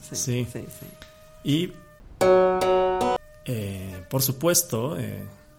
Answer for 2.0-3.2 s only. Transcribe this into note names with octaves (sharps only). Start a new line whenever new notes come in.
F#3
F#3
B3